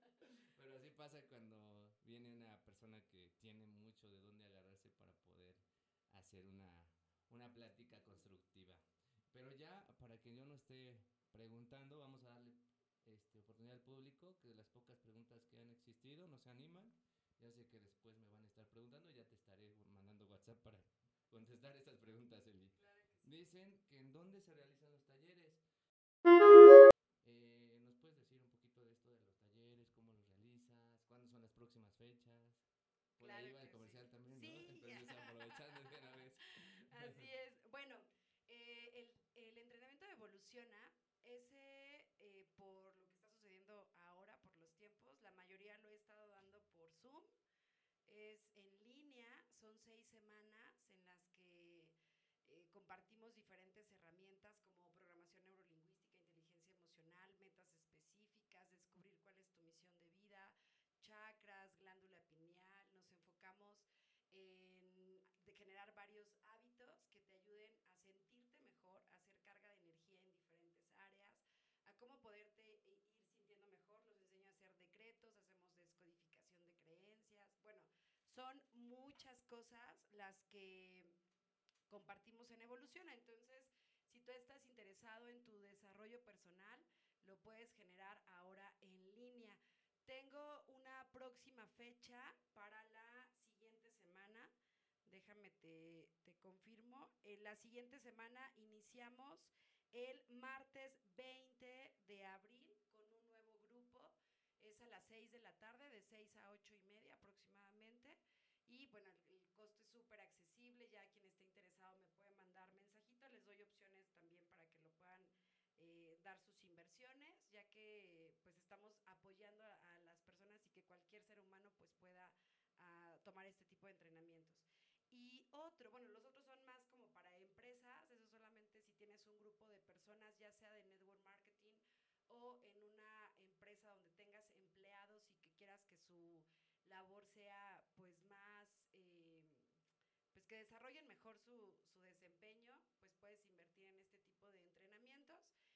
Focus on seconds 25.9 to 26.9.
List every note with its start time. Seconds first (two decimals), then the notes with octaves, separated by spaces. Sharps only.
26.26 F4
26.40 G#4
26.53 F4
26.68 C#5